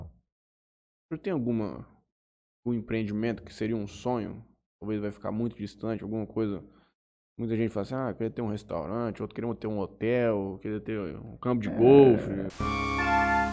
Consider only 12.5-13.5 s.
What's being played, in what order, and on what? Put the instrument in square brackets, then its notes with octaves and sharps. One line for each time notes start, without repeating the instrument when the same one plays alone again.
[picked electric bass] C#2 G#2 C#3 [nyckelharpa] C#6 D6
[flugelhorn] F4 [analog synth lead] A5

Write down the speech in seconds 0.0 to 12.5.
O senhor tem alguma. Um empreendimento que seria um sonho? Talvez vai ficar muito distante, alguma coisa. Muita gente fala assim, ah, queria ter um restaurante, outro queria ter um hotel, queria ter um campo de golfe.